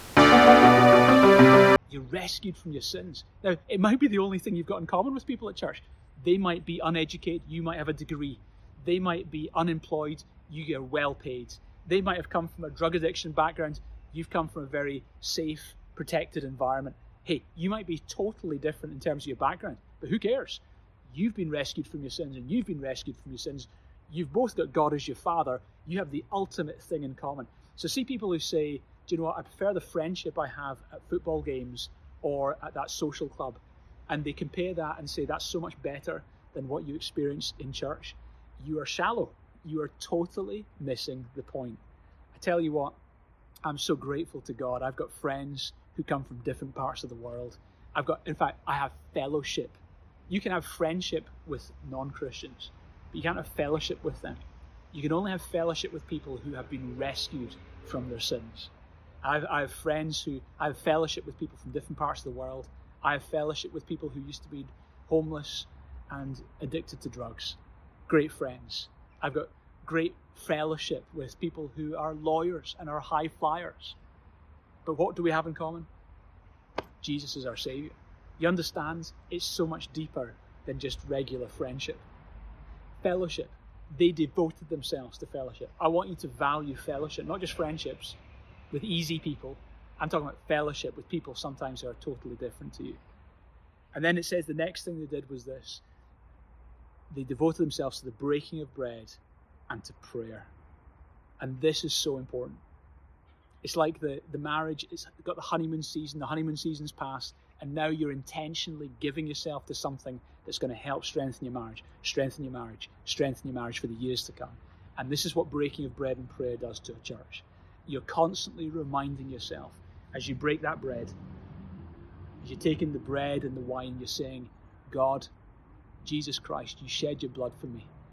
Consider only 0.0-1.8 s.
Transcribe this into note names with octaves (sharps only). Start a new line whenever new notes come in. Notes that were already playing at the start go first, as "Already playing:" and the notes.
D2 D5
B3
B3
B2
B2
B2
C4
G3
C3
G3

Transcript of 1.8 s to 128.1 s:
You're rescued from your sins. Now, it might be the only thing you've got in common with people at church. They might be uneducated, you might have a degree. They might be unemployed, you are well paid. They might have come from a drug addiction background, you've come from a very safe, protected environment. Hey, you might be totally different in terms of your background, but who cares? You've been rescued from your sins, and you've been rescued from your sins you've both got God as your father. You have the ultimate thing in common. So see people who say, do you know what, I prefer the friendship I have at football games or at that social club. And they compare that and say that's so much better than what you experience in church. You are shallow. You are totally missing the point. I tell you what, I'm so grateful to God. I've got friends who come from different parts of the world. I've got, in fact, I have fellowship. You can have friendship with non Christians but you can't have fellowship with them. You can only have fellowship with people who have been rescued from their sins. I've, I have friends who, I have fellowship with people from different parts of the world. I have fellowship with people who used to be homeless and addicted to drugs. Great friends. I've got great fellowship with people who are lawyers and are high flyers. But what do we have in common? Jesus is our Saviour. You understand? It's so much deeper than just regular friendship fellowship. They devoted themselves to fellowship. I want you to value fellowship, not just friendships with easy people. I'm talking about fellowship with people sometimes who are totally different to you. And then it says the next thing they did was this they devoted themselves to the breaking of bread and to prayer. And this is so important. It's like the, the marriage, it's got the honeymoon season, the honeymoon season's past, and now you're intentionally giving yourself to something that's going to help strengthen your marriage, strengthen your marriage, strengthen your marriage for the years to come. And this is what breaking of bread and prayer does to a church. You're constantly reminding yourself as you break that bread, as you're taking the bread and the wine, you're saying, God, Jesus Christ, you shed your blood for me.